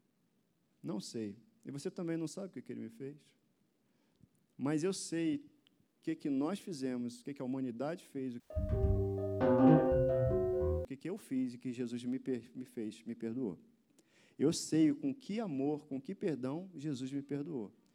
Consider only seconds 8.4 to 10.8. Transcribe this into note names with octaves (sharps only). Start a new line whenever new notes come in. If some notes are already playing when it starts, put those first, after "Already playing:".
D#5
G2
A2 G4
G2
G4
D#5
B2 C5
C3
D#3 F#4
C3
C5
C3
B2 E5
G2 F#4
G2
C5
E2